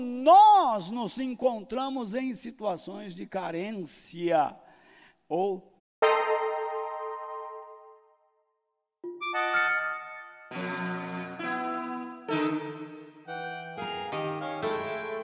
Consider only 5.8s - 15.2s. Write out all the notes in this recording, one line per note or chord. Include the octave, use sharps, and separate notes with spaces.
A4 D#5 G5 A#5 C6
F4
D6
D#5 F#5 A5
F6 A6 C#7
F2 B2
B3 E4
D3 D#4 A4
E3 F#5 G5
G#4 A#4 F5 A#5
D#3 G4 D#5
C#4 C#5 F5
G#3 A3 E4 A4 E5 G5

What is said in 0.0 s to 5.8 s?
nós nos encontramos em situações de carência ou